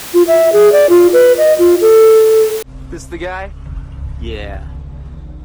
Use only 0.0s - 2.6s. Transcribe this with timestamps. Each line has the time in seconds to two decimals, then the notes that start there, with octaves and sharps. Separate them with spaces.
0.14 F4
0.28 E5
0.53 G#4
0.72 D5
0.90 F4
1.13 B4
1.38 D#5
1.59 F4
1.81 A4